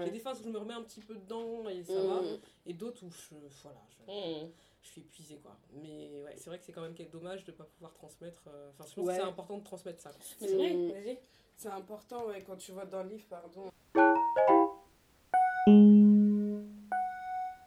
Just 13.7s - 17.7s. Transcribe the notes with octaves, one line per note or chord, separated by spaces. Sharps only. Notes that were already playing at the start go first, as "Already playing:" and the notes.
E4 G#4 C#5 G5 A5 F#6
A#5
C5 D#5 G#5
E4 G4 F5 G5 B5
F#5
G#3
F#5